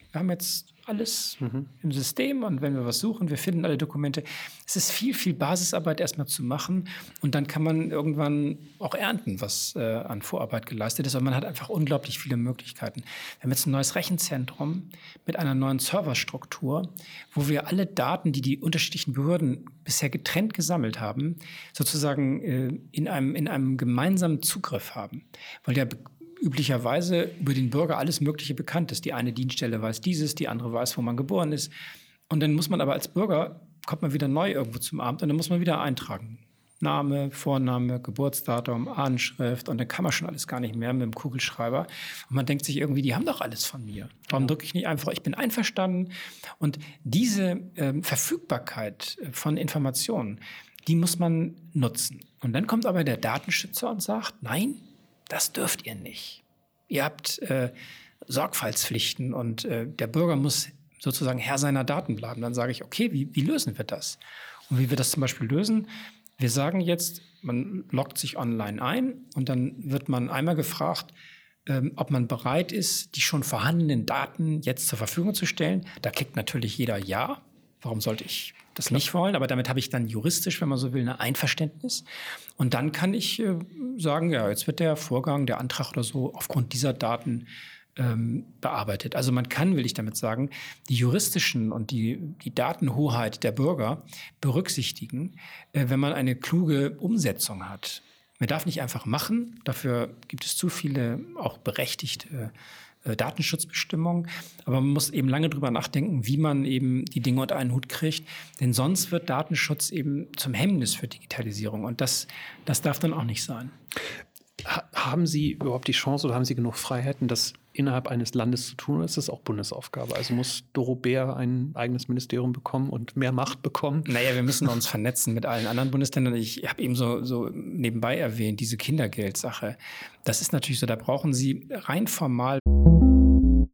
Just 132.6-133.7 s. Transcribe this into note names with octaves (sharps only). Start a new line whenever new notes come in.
C#2
E3
C4
A#1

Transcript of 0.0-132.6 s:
wir haben jetzt alles mhm. im System und wenn wir was suchen, wir finden alle Dokumente. Es ist viel, viel Basisarbeit erstmal zu machen und dann kann man irgendwann auch ernten, was äh, an Vorarbeit geleistet ist. Und man hat einfach unglaublich viele Möglichkeiten. Wir haben jetzt ein neues Rechenzentrum mit einer neuen Serverstruktur, wo wir alle Daten, die die unterschiedlichen Behörden bisher getrennt gesammelt haben, sozusagen äh, in, einem, in einem gemeinsamen Zugriff haben. Weil der üblicherweise über den Bürger alles Mögliche bekannt ist. Die eine Dienststelle weiß dieses, die andere weiß, wo man geboren ist. Und dann muss man aber als Bürger, kommt man wieder neu irgendwo zum Amt und dann muss man wieder eintragen. Name, Vorname, Geburtsdatum, Anschrift und dann kann man schon alles gar nicht mehr mit dem Kugelschreiber. Und man denkt sich irgendwie, die haben doch alles von mir. Warum drücke ich nicht einfach, ich bin einverstanden? Und diese ähm, Verfügbarkeit äh, von Informationen, die muss man nutzen. Und dann kommt aber der Datenschützer und sagt, nein, das dürft ihr nicht. Ihr habt äh, Sorgfaltspflichten und äh, der Bürger muss sozusagen Herr seiner Daten bleiben. Dann sage ich, okay, wie, wie lösen wir das? Und wie wir das zum Beispiel lösen, wir sagen jetzt, man loggt sich online ein und dann wird man einmal gefragt, ähm, ob man bereit ist, die schon vorhandenen Daten jetzt zur Verfügung zu stellen. Da klickt natürlich jeder Ja. Warum sollte ich das nicht wollen? Aber damit habe ich dann juristisch, wenn man so will, ein Einverständnis. Und dann kann ich äh, sagen, ja, jetzt wird der Vorgang, der Antrag oder so aufgrund dieser Daten ähm, bearbeitet. Also man kann, will ich damit sagen, die juristischen und die, die Datenhoheit der Bürger berücksichtigen, äh, wenn man eine kluge Umsetzung hat. Man darf nicht einfach machen, dafür gibt es zu viele auch berechtigte äh, Datenschutzbestimmungen. Aber man muss eben lange drüber nachdenken, wie man eben die Dinge unter einen Hut kriegt. Denn sonst wird Datenschutz eben zum Hemmnis für Digitalisierung. Und das, das darf dann auch nicht sein. Haben Sie überhaupt die Chance oder haben Sie genug Freiheiten, das innerhalb eines Landes zu tun, oder ist das auch Bundesaufgabe? Also muss Doro Bär ein eigenes Ministerium bekommen und mehr Macht bekommen? Naja, wir müssen uns vernetzen mit allen anderen Bundesländern. Ich habe eben so, so nebenbei erwähnt, diese Kindergeldsache. Das ist natürlich so, da brauchen Sie rein formal,